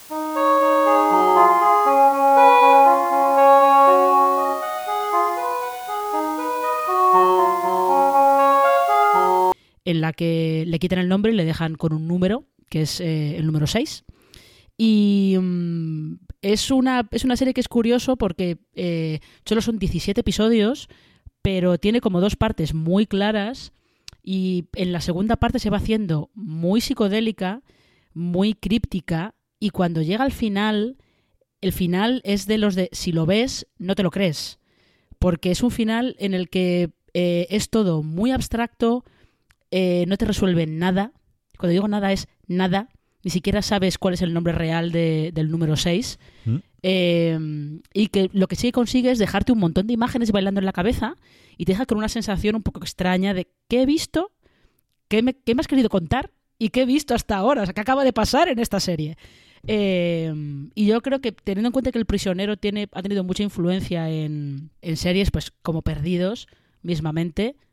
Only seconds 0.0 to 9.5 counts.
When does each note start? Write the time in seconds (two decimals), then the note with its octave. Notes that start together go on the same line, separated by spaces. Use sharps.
0.11 D#4
0.36 C#5
0.61 D#4
0.86 G#4
1.11 F#3
1.36 F4
1.61 G#4
1.86 C#4
2.12 C#4
2.36 B4
2.61 C#4
2.86 F4
3.11 C#4
3.37 C#5
3.62 C#4
3.87 F#4
4.12 C#4
4.37 D#5
4.62 F#5
4.87 G#4
5.13 F4
5.37 B4
5.62 F#5
5.88 G#4
6.13 D#4
6.38 B4
6.63 D#5
6.88 F#4
7.13 F#3
7.38 F4
7.63 F#3
7.88 C#4
8.13 C#4
8.38 C#5
8.64 F5
8.88 G#4
9.14 F#3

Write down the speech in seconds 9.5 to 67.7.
en la que le quitan el nombre y le dejan con un número, que es eh, el número 6. Y mm, es, una, es una serie que es curioso porque eh, solo son 17 episodios, pero tiene como dos partes muy claras y en la segunda parte se va haciendo muy psicodélica, muy críptica y cuando llega al final, el final es de los de si lo ves, no te lo crees. Porque es un final en el que eh, es todo muy abstracto, eh, no te resuelve nada. Cuando digo nada es nada, ni siquiera sabes cuál es el nombre real del número 6. ¿Mm? Eh, y que lo que sí consigue es dejarte un montón de imágenes bailando en la cabeza y te deja con una sensación un poco extraña de ¿qué he visto? ¿Qué me, qué me has querido contar? ¿Y qué he visto hasta ahora? O sea, ¿qué acaba de pasar en esta serie? Eh, y yo creo que teniendo en cuenta que El Prisionero tiene, ha tenido mucha influencia en, series pues como Perdidos, mismamente.